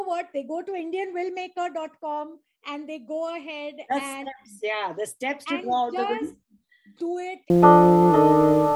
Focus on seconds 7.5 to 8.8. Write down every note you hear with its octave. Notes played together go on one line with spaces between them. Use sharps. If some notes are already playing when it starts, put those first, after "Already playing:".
Already playing: F3
D4 A4 D#5
D#3 D4 A4 D#5